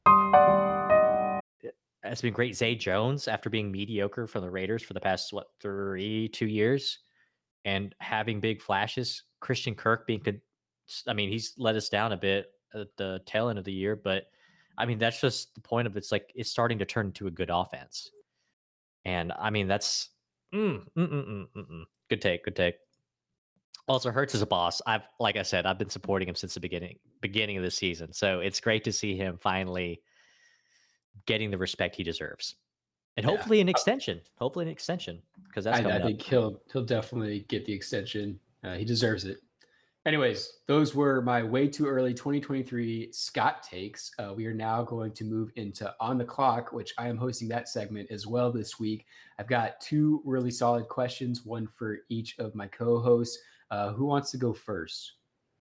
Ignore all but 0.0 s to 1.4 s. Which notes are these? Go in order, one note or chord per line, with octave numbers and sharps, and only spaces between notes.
G3 C6 D#6
D5 F#5
G3
D#5